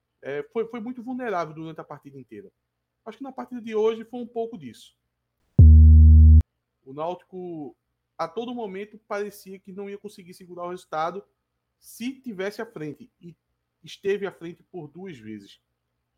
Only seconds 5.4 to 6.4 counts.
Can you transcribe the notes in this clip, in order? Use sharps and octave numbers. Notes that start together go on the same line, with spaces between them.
D#2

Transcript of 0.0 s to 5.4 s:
é, foi, foi muito vulnerável durante a partida inteira. Acho que na partida de hoje foi um pouco disso.